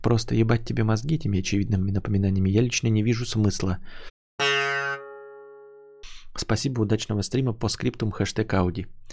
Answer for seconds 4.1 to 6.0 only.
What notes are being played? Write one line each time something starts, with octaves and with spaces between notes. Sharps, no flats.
C#3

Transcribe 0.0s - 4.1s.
Просто ебать тебе мозги этими очевидными напоминаниями я лично не вижу смысла.